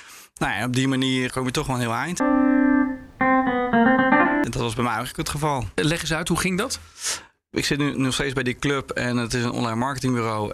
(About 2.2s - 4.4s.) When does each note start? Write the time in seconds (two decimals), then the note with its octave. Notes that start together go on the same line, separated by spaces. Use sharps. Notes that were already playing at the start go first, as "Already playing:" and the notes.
Already playing: C4 D4
3.21 C4
3.47 B3
3.73 A#3
3.86 C4
3.99 C4
4.12 C4 D4
4.20 F4
4.25 D4 E4